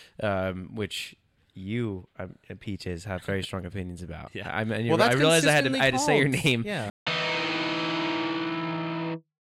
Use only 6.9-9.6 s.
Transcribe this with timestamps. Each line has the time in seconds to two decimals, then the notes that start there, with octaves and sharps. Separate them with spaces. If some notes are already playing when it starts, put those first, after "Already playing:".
7.08 E3 D#4